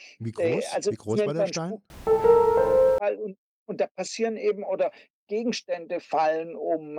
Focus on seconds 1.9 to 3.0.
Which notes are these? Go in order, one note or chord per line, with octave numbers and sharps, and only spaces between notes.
A4
A#4
C5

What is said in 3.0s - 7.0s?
Und, und da passieren eben oder Gegenstände fallen um.